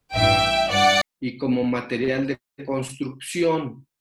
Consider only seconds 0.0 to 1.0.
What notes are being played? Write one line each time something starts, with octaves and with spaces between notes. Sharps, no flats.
A1 G2 E3 E5 G5
G2 D5 F#5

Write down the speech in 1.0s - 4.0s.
y como material de construcción.